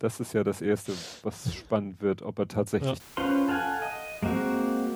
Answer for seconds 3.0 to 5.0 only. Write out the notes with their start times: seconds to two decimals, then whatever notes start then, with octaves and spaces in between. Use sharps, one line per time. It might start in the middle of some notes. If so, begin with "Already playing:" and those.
3.17 C#4 F4 B4 C5 C6
3.48 A4 F5 F#5 G#5
3.82 D#5
4.23 G#3 A#3 C4 F#4